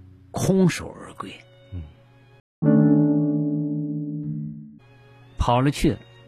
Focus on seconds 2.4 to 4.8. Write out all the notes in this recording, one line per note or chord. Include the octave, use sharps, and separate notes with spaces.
D#3 A3 C#4 D4